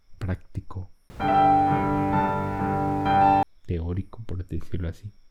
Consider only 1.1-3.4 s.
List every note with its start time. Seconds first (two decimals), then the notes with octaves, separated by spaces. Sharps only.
1.20 G2 D3 G3 G5
1.28 E5
1.34 G5
1.67 G2 D3 G3
2.13 G2 D3 G3 A5
2.59 G2 D3 G3
3.05 G2 D3 G3 G5
3.21 A5